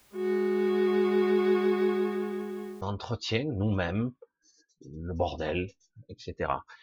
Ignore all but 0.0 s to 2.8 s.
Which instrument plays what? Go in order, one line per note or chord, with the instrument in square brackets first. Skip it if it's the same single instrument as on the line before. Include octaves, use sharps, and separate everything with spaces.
[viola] G#3 F#4